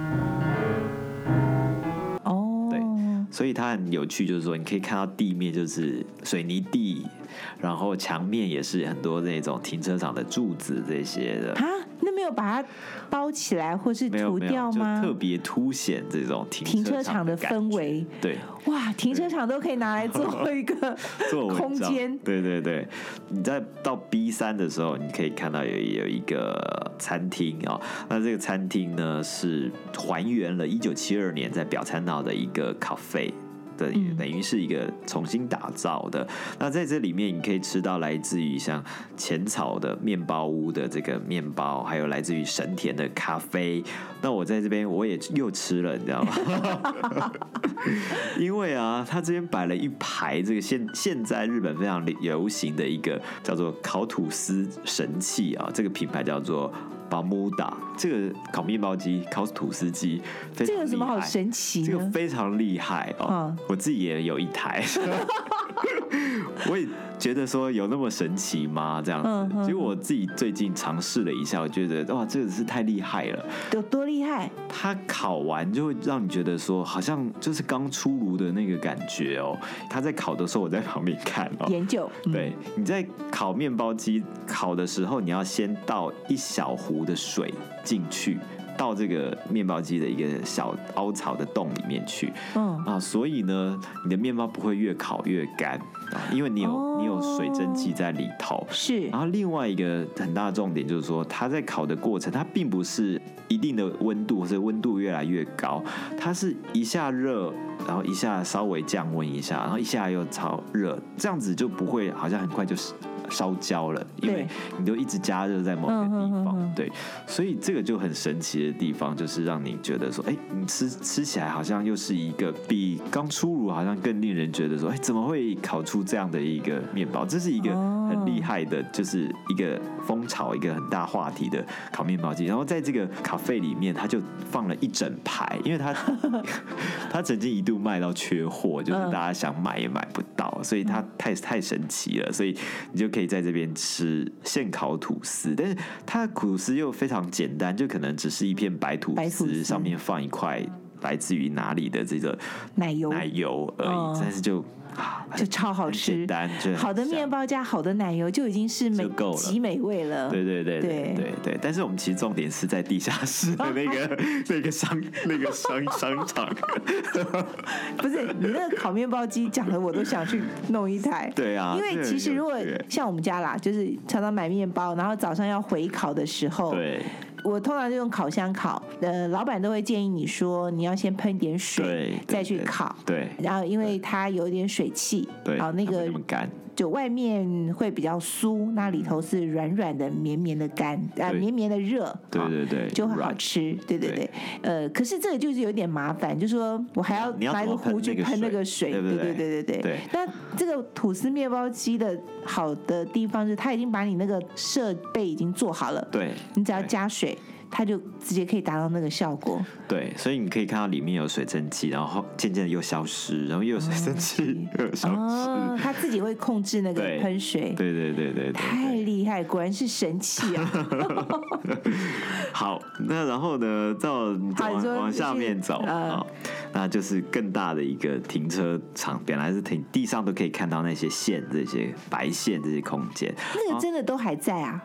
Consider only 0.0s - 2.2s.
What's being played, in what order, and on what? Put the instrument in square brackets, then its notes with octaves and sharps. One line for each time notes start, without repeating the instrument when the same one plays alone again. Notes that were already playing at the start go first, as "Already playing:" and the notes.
Already playing: [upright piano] D#3
[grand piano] C#2 C3 F#3
[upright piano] D#3
G#2
A2
C#3
[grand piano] C2 C3 E3 G#3 [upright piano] D#3
[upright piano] E3
F#3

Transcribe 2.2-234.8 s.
哦，对所以它很有趣，就是说你可以看到地面就是水泥地，然后墙面也是很多那种停车场的柱子这些的。啊，有把它包起来或是涂掉吗？特别凸显这种停停车场的氛围，对，哇，停车场都可以拿来做一个做空间， 对对对，你在到 B 三的时候，你可以看到有有一个餐厅哦，那这个餐厅呢是还原了一九七二年在表参道的一个咖啡。的嗯等于是一个重新打造的。那在这里面，你可以吃到来自于像浅草的面包屋的这个面包，还有来自于神田的咖啡。那我在这边我也又吃了，你知道吗？因为啊，他这边摆了一排这个现现在日本非常流行的一个叫做烤吐司神器啊，这个品牌叫做 Bamuda，这个烤面包机、烤吐司机，这有什么好神奇这个？非常厉害哦，嗯我自己也有一台，我也觉得说有那么神奇吗？这样子，嗯嗯结果我自己最近尝试了一下，我觉得哇，这个是太厉害了。有多厉害？它烤完就会让你觉得说，好像就是刚出炉的那个感觉哦。它在烤的时候，我在旁边看哦。研究，嗯对，你在烤面包机烤的时候，你要先倒一小壶的水进去，到这个面包机的一个小凹槽的洞里面去。嗯，啊，所以呢，你的面包不会越烤越干啊，因为你有、哦你有水蒸气在里头。是然后另外一个很大的重点就是说，它在烤的过程，它并不是一定的温度或者温度越来越高，它是一下热，然后一下稍微降温一下，然后一下又超热，这样子就不会好像很快就是烧焦了，因为你都一直加热在某个地方，对，所以这个就很神奇的地方，就是让你觉得说，哎，你吃吃起来好像又是一个比刚出炉好像更令人觉得说，哎，怎么会烤出这样的一个面包？这是一个很厉害的，就是一个风潮，一个很大话题的烤面包机。然后在这个咖啡里面，它就放了一整排，因为它它曾经一度卖到缺货，就是嗯大家想买也买不到，所以它太太神奇了，所以你就可以在这边吃现烤吐司，但是它的吐司又非常简单，就可能只是一片白吐司，白吐司。上面放一块来自于哪里的这个奶油，奶油而已，嗯但是就啊就超好吃。好的香。面包加好的奶油就已经是美极美味了。对对对对对。对对，但是我们其实重点是在地下室的那个 那个商那个商商场，不是你那个烤面包机讲的，我都想去弄一台。对啊因为其实如果像我们家啦，就是常常买面包，然后早上要回烤的时候，对我通常就用烤箱烤。呃，老板都会建议你说，你要先喷点水，再去烤。对然后因为它有一点水汽，对，然后那个干，就外面会比较酥，那里头是软软的、绵绵的干，啊，对。绵绵的热，啊对对对就很好吃。对对对，呃，可是这个就是有点麻烦，就是说我还要拿一个壶去喷那个水？对对对对对那这个吐司面包机的好的地方是，它已经把你那个设备已经做好了，对，你只要加水，它就直接可以达到那个效果。对，所以你可以看到里面有水蒸气，然后渐渐的又消失，然后又有水蒸气，又有消哦，失。它自己会控制那个对喷水。对对对对对对。太厉害，果然是神器啊！好，那然后呢，再往往往下面走啊。那那就是更大的一个停车场，本来是停地上都可以看到那些线，这些白线这些空间，那个真的都还在啊？